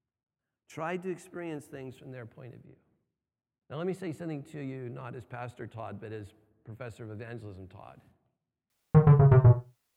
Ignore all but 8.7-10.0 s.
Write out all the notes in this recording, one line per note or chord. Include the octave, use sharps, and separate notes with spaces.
D#3
D3
C#3
C3
B2